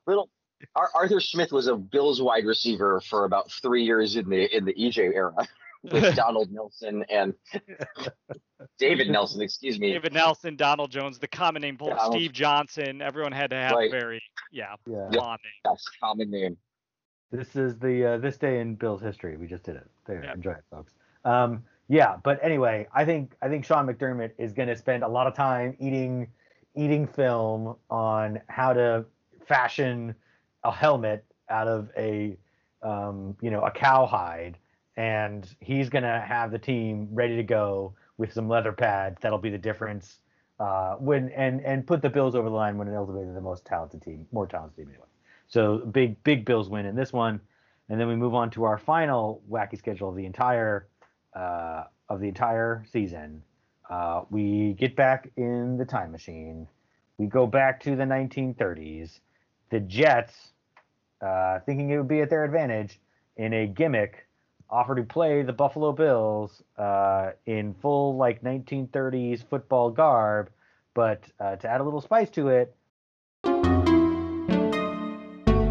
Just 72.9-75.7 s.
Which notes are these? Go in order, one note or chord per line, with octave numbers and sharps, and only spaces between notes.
C#4 F4 G4
F2 F#4 D#5
E4 C6
F#3 A3 D4
D#5 C6 D#6
G1 A3 F#4